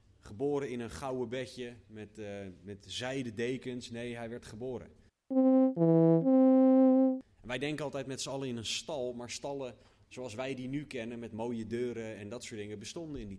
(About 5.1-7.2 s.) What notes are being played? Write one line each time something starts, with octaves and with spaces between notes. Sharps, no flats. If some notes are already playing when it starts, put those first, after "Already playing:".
C4
E3
C4